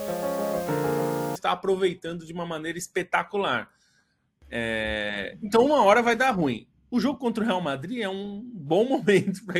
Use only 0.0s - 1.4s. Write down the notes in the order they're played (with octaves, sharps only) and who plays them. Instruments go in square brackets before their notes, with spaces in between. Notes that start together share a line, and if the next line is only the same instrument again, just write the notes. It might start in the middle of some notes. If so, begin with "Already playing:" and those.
Already playing: [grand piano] G#3 C#5
F3
C#4
G#3
F3 C5
D3 A#4
A#3 G#4
F3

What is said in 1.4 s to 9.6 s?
está aproveitando de uma maneira espetacular. É, então, uma hora vai dar ruim. O jogo contra o Real Madrid é um bom momento para